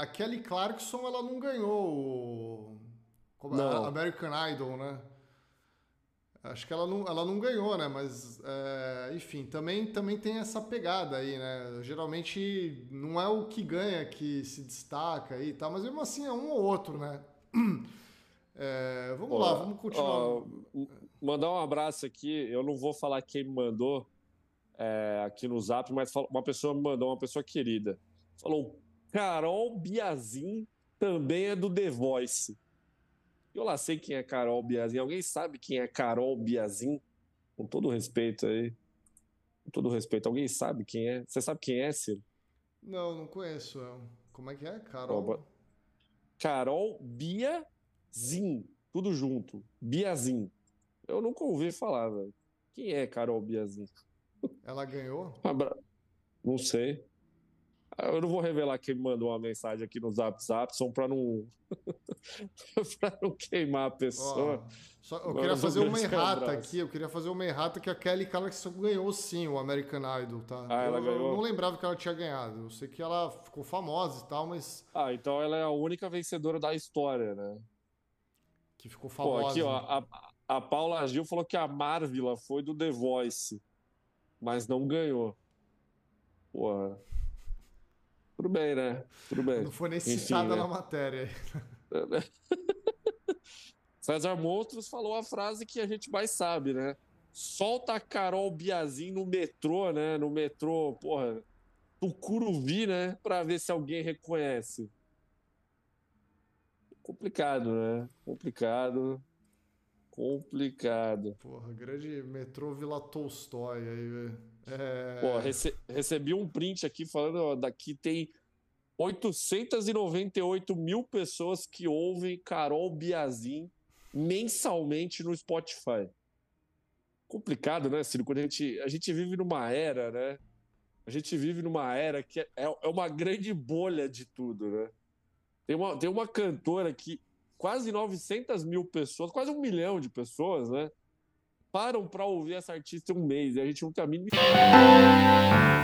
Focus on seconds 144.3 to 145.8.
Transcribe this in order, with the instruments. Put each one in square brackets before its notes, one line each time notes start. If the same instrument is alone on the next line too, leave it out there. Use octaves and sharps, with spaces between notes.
[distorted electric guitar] G3 C5
[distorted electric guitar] G2 [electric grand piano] F#5
[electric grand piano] C4 B4 A5
D2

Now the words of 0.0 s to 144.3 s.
A Kelly Clarkson, ela não ganhou o... Não. American Idol, né? Acho que ela não, ela não ganhou, né? Mas, é, enfim, também, também tem essa pegada aí, né? Geralmente não é o que ganha que se destaca aí e tal, mas mesmo assim é um ou outro, né? É, vamos Ó, lá, vamos continuar. ó, mandar um abraço aqui. Eu não vou falar quem me mandou é, aqui no Zap, mas uma pessoa me mandou, uma pessoa querida. Falou: Carol Biazin também é do The Voice. Eu lá sei quem é Carol Biazin. Alguém sabe quem é Carol Biazin? Com todo respeito aí. Com todo respeito. Alguém sabe quem é? Você sabe quem é, Ciro? Não, não conheço. é. Como é que é? Carol? Carol Biazin. Tudo junto. Biazin. Eu nunca ouvi falar, velho. Quem é Carol Biazin? Ela ganhou? Não sei. Ah, Eu não vou revelar quem me mandou uma mensagem aqui no Zap Zap, só para não para não queimar a pessoa. Ó, só- eu Agora queria eu fazer uma errata abraço. aqui. Eu queria fazer uma errata que a Kelly Clarkson ganhou sim o American Idol, tá? Ah, ela eu, ganhou? eu não lembrava que ela tinha ganhado. Eu sei que ela ficou famosa e tal, mas Ah, então ela é a única vencedora da história, né? que ficou Pô, famosa. aqui, ó, a, a Paula Gil falou que a Marvila foi do The Voice, mas não ganhou. Porra. Tudo bem, né? Tudo bem. Não foi nem Enfim, citada né? na matéria. César Monstros falou a frase que a gente mais sabe, né? Solta a Carol Biazin no metrô, né? No metrô, porra, Tucuruvi, né? Pra ver se alguém reconhece. Complicado, né? Complicado. Complicado. Porra, grande metrô Vila Tolstói aí, velho. É... Pô, rece- recebi um print aqui falando, ó, daqui tem 898 mil pessoas que ouvem Carol Biazin mensalmente no Spotify. Complicado, né, Ciro? Quando a gente, a gente vive numa era, né? A gente vive numa era que é, é uma grande bolha de tudo, né? Tem uma, tem uma cantora que quase 900 mil pessoas, quase um milhão de pessoas, né? Param para ouvir essa artista em um mês e a gente não tem a mínima